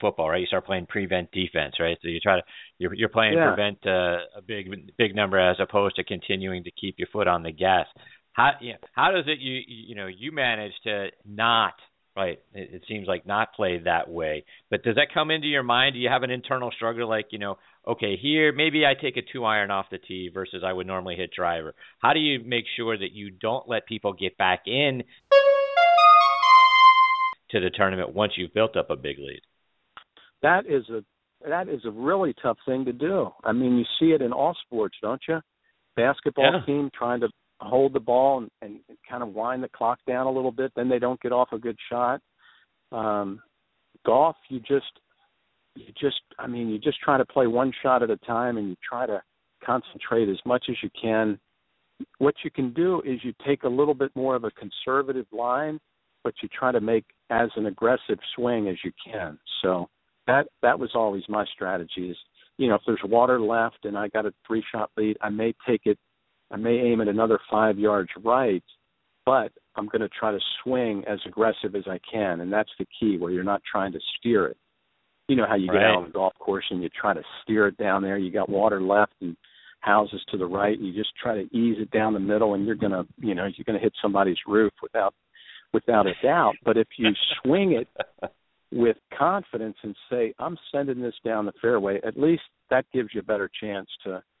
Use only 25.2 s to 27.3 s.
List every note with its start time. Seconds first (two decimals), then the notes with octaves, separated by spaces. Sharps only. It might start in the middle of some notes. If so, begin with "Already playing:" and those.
25.31 C#5
25.77 F5
25.97 D#6
26.20 C#6
26.42 C6